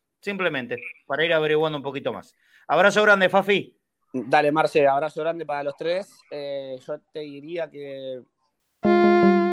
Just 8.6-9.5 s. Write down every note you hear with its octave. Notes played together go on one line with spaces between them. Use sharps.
G#3 F4
G#3
G3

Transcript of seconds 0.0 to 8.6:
simplemente para ir averiguando un poquito más. Abrazo grande, Fafi. Dale, Marce, abrazo grande para los tres. Eh, yo te diría que